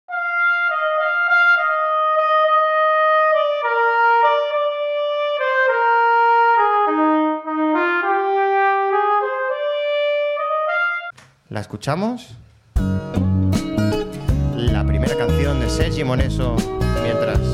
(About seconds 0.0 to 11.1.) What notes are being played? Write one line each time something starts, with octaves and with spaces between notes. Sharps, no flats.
F5
D#5
F5
F5
D#5
D#5
D#5
D5
A#4
D5
D5
C5
A#4
G#4
D#4
D#4
F4
G4
G#4
C5
D5
D#5
F5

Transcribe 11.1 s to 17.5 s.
La escuchamos. La primera canción de Sergi Moneso mientras